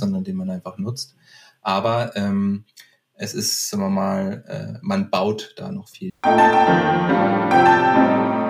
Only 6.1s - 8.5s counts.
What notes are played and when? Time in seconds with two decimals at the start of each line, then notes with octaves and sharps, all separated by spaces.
6.24 A#2 A3 D#4 G5
6.38 A5
6.53 G5
6.67 F2 D#3 A#3
7.09 A2 G3 D4 F4
7.51 C3 F3 C4 G5
7.66 A5
7.94 A2 G3 C4 D#4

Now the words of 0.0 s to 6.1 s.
sondern den man einfach nutzt. Aber ähm, es ist, sagen wir mal, äh, man baut da noch viel.